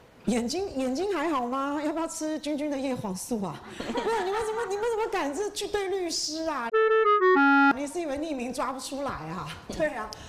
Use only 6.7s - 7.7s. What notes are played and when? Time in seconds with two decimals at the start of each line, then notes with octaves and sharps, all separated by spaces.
6.73 A4
6.89 A4
7.04 G#4
7.20 F#4
7.36 C#4